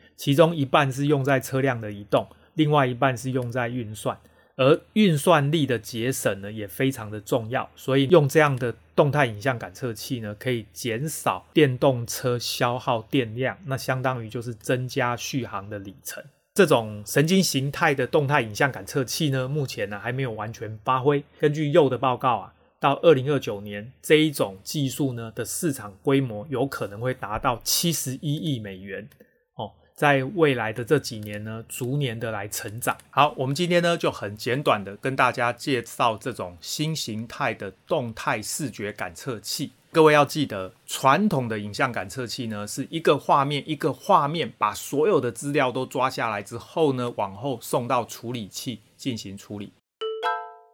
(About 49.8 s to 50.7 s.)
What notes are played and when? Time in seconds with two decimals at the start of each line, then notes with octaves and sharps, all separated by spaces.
50.01 A4
50.23 B4 F5 A5 B5 E6 G6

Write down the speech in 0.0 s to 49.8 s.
其中一半是用在车辆的移动，另外一半是用在运算，而运算力的节省呢也非常的重要，所以用这样的动态影像感测器呢，可以减少电动车消耗电量，那相当于就是增加续航的里程。这种神经形态的动态影像感测器呢，目前呢还没有完全发挥。根据右的报告啊。到二零二九年，这一种技术呢的市场规模有可能会达到七十一亿美元哦，在未来的这几年呢，逐年的来成长。好，我们今天呢就很简短的跟大家介绍这种新形态的动态视觉感测器。各位要记得，传统的影像感测器呢是一个画面一个画面，把所有的资料都抓下来之后呢，往后送到处理器进行处理。